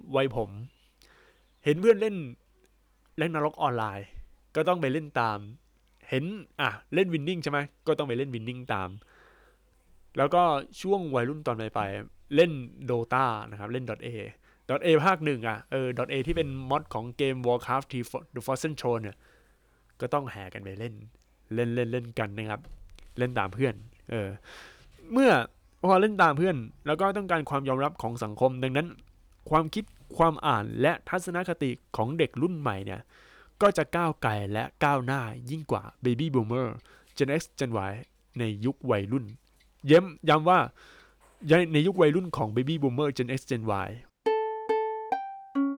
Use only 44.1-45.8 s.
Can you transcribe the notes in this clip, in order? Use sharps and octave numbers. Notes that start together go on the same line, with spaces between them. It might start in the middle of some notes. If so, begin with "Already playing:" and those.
A4
A4
G5
C#4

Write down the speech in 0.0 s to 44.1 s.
วัยผมเห็นเพื่อนเล่นเล่นนรกออนไลน์ก็ต้องไปเล่นตามเห็นอะเล่นวินนิ่งใช่ไหมก็ต้องไปเล่นวินนิ่งตามแล้วก็ช่วงวัยรุ่นตอนปลายๆเล่น โดตานะครับเล่น .a .a ภาคหนึ่งอะเออ .a ที่เป็นมอดของเกม Warcraft The Forgotten Throne เนี่ย ก็ต้องแห่กันไปเล่นเล่นเล่นเล่นกันนะครับเล่นตามเพื่อนเออเมื่อพอเล่นตามเพื่อนแล้วก็ต้องการความยอมรับของสังคม ดังนั้นความคิดความอ่านและทัศนคติของเด็กรุ่นใหม่เนี่ย ก็จะก้าวไกลและก้าวหน้ายิ่งกว่า Baby Boomer Gen X Gen Y ในยุควัยรุ่นเย้ำย้ำว่า ในยุควัยรุ่นของ Baby Boomer Gen X Gen Y